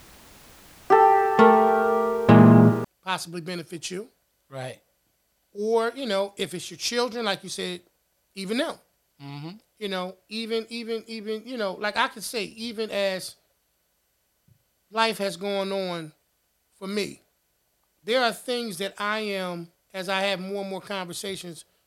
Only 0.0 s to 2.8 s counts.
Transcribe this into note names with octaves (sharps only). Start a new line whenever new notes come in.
G4 A4
A3 A#4
A#2 E3 G#3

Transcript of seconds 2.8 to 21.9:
possibly benefit you Right. Or you know if it's your children like you said even them Mm-hmm. you know even even even you know like i could say even as life has gone on for me there are things that i am as i have more and more conversations